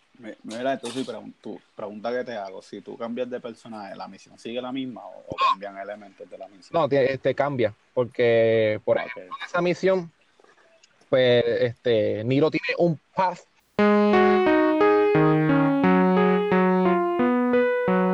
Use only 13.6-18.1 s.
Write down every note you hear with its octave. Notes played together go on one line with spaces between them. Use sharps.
G#3
F#4
D#4
G#4
D#3
C#4
F#3
G#4
F#3
F4
B3
B4
F#3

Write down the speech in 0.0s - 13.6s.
Mira, entonces tu pregunta que te hago, si tú cambias de personaje, ¿la misión sigue la misma o, cambian elementos de la misión? No, te, te cambia, porque por ejemplo, en esa misión, pues este Niro tiene un path,